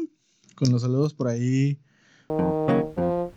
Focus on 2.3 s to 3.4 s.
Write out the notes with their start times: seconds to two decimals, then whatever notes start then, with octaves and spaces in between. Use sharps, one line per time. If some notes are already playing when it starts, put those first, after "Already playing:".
Already playing: D#3
2.39 F2
2.68 C#3 F#3 A#3 C#4
2.97 F2 F3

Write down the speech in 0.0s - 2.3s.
Con los saludos por ahí.